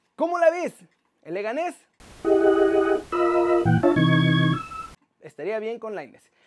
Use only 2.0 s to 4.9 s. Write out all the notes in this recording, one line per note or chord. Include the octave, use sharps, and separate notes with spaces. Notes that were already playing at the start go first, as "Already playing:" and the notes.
E4 G4 G#4 D#5 F#5
F4 A#4 D#5 B5 E6
A#2 E3 F#5 G5
D4 F4 C#5 E5 A5
C3 E3 D#4 C#6 G#6
E6